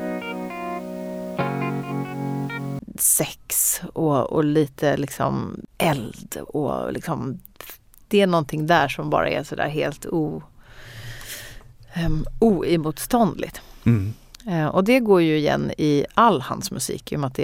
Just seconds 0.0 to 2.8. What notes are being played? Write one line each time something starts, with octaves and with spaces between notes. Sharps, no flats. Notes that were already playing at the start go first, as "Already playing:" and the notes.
Already playing: F#3 B3 D#4
A#4
F4
C#3 F#3 A#3 C#4 F4
F4
F4
F#4
A#4